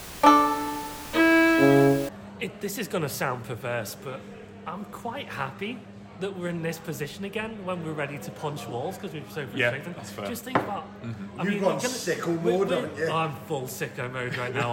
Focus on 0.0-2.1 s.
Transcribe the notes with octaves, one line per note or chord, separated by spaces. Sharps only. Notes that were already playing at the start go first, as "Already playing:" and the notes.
D4 A4
E4
C#3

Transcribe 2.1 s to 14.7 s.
It, this is going to sound perverse, but I'm quite happy that we're in this position again when we're ready to punch walls because we're so Yeah, frustrated. that's fair. Just think about. I You've mean, gone we're gonna- sicko we're- mode, we're- haven't you? I'm full sicko mode right now.